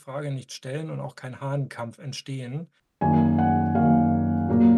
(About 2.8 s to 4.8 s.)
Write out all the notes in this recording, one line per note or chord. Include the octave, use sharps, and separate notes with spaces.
F#2 D#3 A#3 G#5
F#5
F#2 D#3 A#3 F5
A#2 F#3 A#3